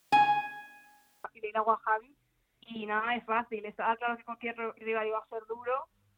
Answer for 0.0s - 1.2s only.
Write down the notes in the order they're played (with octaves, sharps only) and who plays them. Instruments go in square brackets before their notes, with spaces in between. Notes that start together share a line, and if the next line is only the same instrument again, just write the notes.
[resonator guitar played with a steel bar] G#5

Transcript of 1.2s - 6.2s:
Leila Guajavi. Y nada, es fácil. Está claro que cualquier rival iba a ser duro,